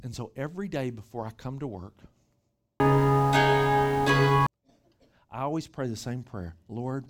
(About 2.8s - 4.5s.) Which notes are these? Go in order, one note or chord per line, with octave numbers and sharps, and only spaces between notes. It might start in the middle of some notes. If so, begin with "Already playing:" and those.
Already playing: C#3 B3 D#4 G#4
B3 D#4 G#4
C#3 C#4 G#4 B4